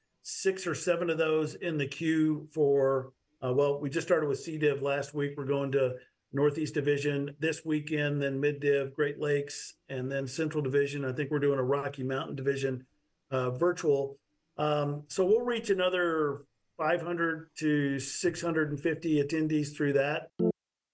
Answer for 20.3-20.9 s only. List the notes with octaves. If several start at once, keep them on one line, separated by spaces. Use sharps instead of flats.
F3 A3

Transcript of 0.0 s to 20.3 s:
six or seven of those in the queue for. Uh, well, we just started with CDiv last week. We're going to Northeast Division this weekend, then Mid Div, Great Lakes, and then Central Division. I think we're doing a Rocky Mountain Division uh, virtual. Um, so we'll reach another 500 to 650 attendees through that.